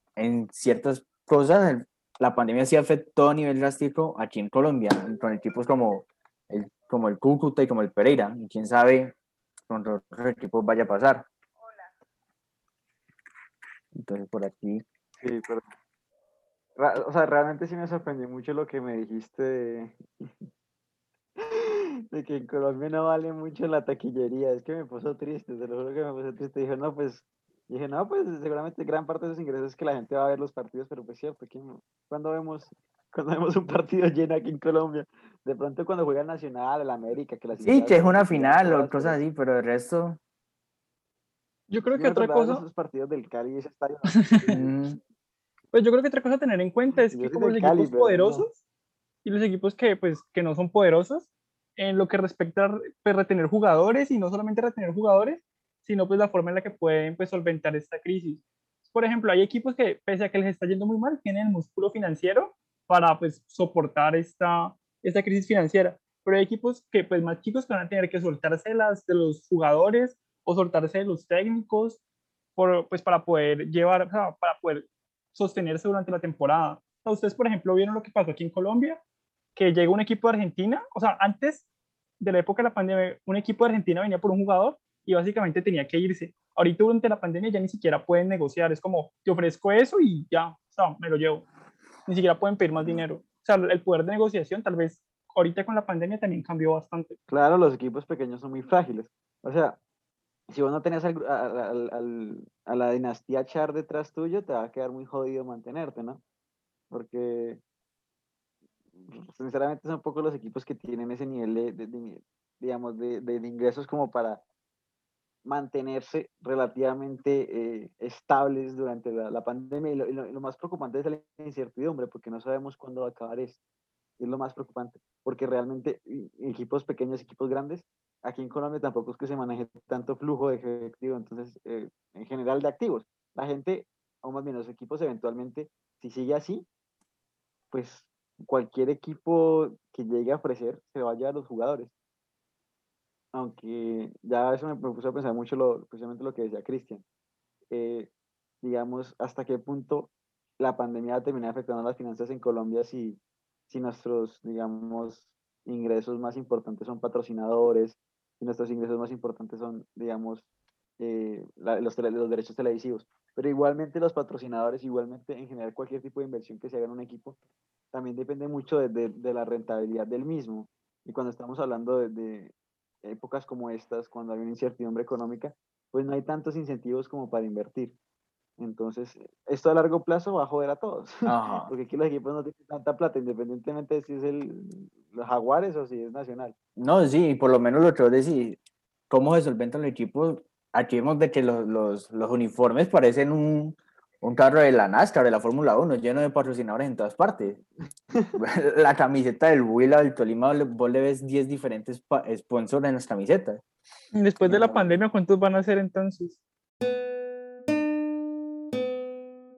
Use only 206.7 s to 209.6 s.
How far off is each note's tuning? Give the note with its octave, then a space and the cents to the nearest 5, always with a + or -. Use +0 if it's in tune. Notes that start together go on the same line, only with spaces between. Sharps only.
B3 +10
D4 +45
B3 +40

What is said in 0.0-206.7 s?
en ciertas cosas la pandemia sí afectó a nivel drástico aquí en Colombia, con equipos como el, como el Cúcuta y como el Pereira. Y quién sabe con otros equipos vaya a pasar. Entonces por aquí. Sí, pero. O sea, realmente sí me sorprendió mucho lo que me dijiste de, de que en Colombia no vale mucho la taquillería. Es que me puso triste, te lo juro que me puso triste. Dije, no, pues, dije, no, pues seguramente gran parte de esos ingresos es que la gente va a ver los partidos, pero pues cierto, cuando vemos cuando vemos un partido lleno aquí en Colombia, de pronto cuando juega el Nacional, el América, que la Sí, que es una final o cosas así, pero el resto yo creo que otra cosa. Esos partidos del Cali ese estadio. Pues yo creo que otra cosa a tener en cuenta es que como los equipos poderosos y los equipos que, pues, que no son poderosos, en lo que respecta a pues, retener jugadores y no solamente retener jugadores, sino pues la forma en la que pueden pues solventar esta crisis. Por ejemplo, hay equipos que pese a que les está yendo muy mal, tienen el músculo financiero para pues soportar esta, esta crisis financiera. Pero hay equipos que pues más chicos que van a tener que soltarse las de los jugadores o soltarse de los técnicos por, pues para poder llevar, para poder sostenerse durante la temporada. ustedes, por ejemplo, vieron lo que pasó aquí en Colombia, que llega un equipo de Argentina, o sea, antes de la época de la pandemia, un equipo de Argentina venía por un jugador y básicamente tenía que irse. Ahorita durante la pandemia ya ni siquiera pueden negociar, es como, te ofrezco eso y ya, o sea, me lo llevo. Ni siquiera pueden pedir más dinero. O sea, el poder de negociación tal vez ahorita con la pandemia también cambió bastante. Claro, los equipos pequeños son muy frágiles. O sea, si vos no tenés a, la dinastía Char detrás tuyo, te va a quedar muy jodido mantenerte, ¿no? Porque, sinceramente, son pocos los equipos que tienen ese nivel de, digamos, de, ingresos como para mantenerse relativamente eh, estables durante la, pandemia. Y lo, más preocupante es la incertidumbre, porque no sabemos cuándo va a acabar esto. Es lo más preocupante, porque realmente equipos pequeños, equipos grandes, aquí en Colombia tampoco es que se maneje tanto flujo de efectivo, entonces, eh, en general de activos. La gente, o más bien los equipos eventualmente, si sigue así, pues cualquier equipo que llegue a ofrecer se va a los jugadores. Aunque ya eso me, puso a pensar mucho lo, precisamente lo que decía Cristian. eh, digamos, hasta qué punto la pandemia va a terminar afectando las finanzas en Colombia si, si nuestros, digamos, ingresos más importantes son patrocinadores, si nuestros ingresos más importantes son, digamos, eh, los, derechos televisivos. Pero igualmente los patrocinadores, igualmente en general cualquier tipo de inversión que se haga en un equipo, también depende mucho de, de- de la rentabilidad del mismo. Y cuando estamos hablando de, de épocas como estas, cuando hay una incertidumbre económica, pues no hay tantos incentivos como para invertir. Entonces, esto a largo plazo va a joder a todos. Ajá. Porque aquí los equipos no tienen tanta plata, independientemente de si es el, los Jaguares o si es Nacional. No, sí, por lo menos lo que vos decís, ¿cómo se solventan los equipos? Aquí vemos de que los, los, los uniformes parecen un, un carro de la NASCAR, de la Fórmula 1, lleno de patrocinadores en todas partes. la camiseta del Huila, del Tolima, vos le ves 10 diferentes sponsors en las camisetas. Después de la pandemia, ¿cuántos van a ser entonces?